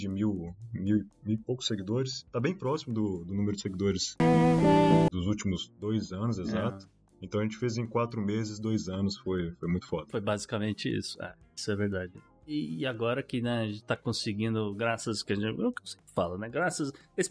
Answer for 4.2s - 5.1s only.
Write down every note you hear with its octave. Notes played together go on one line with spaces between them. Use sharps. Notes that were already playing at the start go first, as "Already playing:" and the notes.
Already playing: E3 B3
E3
G3 D4
E3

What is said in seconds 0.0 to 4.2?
de mil, mil, mil e poucos seguidores. Tá bem próximo do, do número de seguidores